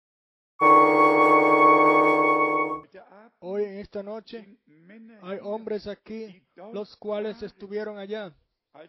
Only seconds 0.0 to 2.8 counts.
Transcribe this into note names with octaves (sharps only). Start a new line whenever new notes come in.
C#2 D3 D#3 C#6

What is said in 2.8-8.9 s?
Hoy en esta noche hay hombres aquí, los cuales estuvieron allá.